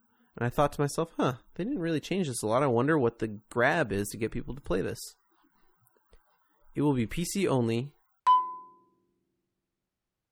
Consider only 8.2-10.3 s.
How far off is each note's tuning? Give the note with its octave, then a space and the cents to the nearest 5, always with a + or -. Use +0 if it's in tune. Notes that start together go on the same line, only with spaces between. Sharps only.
B5 +35